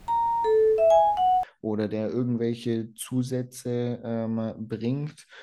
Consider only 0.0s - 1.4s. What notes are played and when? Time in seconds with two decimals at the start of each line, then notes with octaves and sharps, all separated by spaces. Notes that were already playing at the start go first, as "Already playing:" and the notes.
0.08 A#5
0.44 A4
0.78 E5
0.90 G#5
1.17 F#5